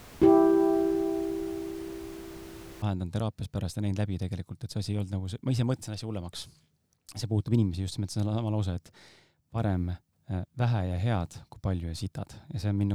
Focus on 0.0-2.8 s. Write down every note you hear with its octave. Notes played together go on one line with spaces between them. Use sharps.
E4 G4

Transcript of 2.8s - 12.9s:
lahendanud teraapias pärast ja näinud läbi tegelikult, et see asi ei olnud nagu see, ma ise mõtlesin asja hullemaks. see puudutab inimesi just nimelt sedasama lause, et parem äh, vähe ja head kui palju ja sitad ja see on mind